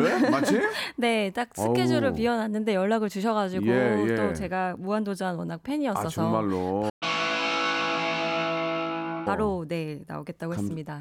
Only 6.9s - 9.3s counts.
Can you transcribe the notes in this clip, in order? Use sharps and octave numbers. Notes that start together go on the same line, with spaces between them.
E3 C#4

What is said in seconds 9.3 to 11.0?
바로 네 나오겠다고 감, 했습니다.